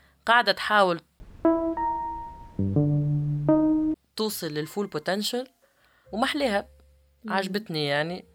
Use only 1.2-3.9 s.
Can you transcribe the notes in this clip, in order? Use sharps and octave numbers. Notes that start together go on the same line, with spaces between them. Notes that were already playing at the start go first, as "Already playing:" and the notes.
E4
A#5
G2
D3
D#4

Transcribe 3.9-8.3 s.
توصل لل full potential ومحليها عجبتني يعني.